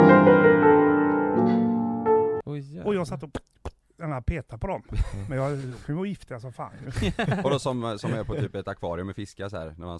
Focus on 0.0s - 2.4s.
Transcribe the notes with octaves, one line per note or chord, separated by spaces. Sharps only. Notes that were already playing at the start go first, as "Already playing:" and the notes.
Already playing: G2 E3 G3 C4 F4 A#4
C5
B4
A#4
A4
A#2 F#3 A#3
A4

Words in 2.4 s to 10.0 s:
Oj, Och jag satt och den petade på dem. Men jag kunde vara giftig som fan. Och då som, som är på typ ett akvarium med fiskar så här när man